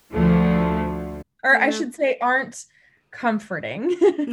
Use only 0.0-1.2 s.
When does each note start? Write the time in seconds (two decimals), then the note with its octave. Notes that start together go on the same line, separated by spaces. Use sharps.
0.14 D2 D3 F3 A3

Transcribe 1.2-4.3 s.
or I should say, aren't comforting.